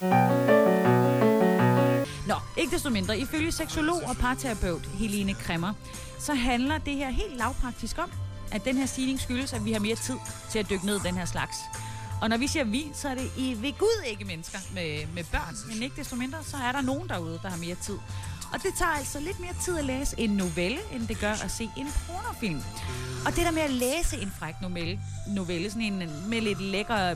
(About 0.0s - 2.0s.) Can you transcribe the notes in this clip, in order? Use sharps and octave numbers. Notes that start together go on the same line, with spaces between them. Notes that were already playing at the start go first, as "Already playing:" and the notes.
Already playing: F#3
B2 G5
C#4
A3 D5
F#3
B2
C#4
A3
F#3
B2
C#4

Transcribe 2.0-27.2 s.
Nå, ikke desto mindre. Ifølge seksolog og parterapeut Helene Kremmer, så handler det her helt lavpraktisk om, at den her stigning skyldes, at vi har mere tid til at dykke ned i den her slags. Og når vi siger vi, så er det i ved Gud ikke mennesker med, med børn. Men ikke desto mindre, så er der nogen derude, der har mere tid. Og det tager altså lidt mere tid at læse en novelle, end det gør at se en pornofilm. Og det der med at læse en fræk novelle, novelle sådan en med lidt lækre